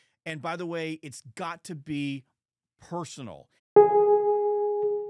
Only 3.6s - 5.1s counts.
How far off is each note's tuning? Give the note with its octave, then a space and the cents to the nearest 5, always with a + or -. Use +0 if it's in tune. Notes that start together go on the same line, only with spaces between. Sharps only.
G#4 -5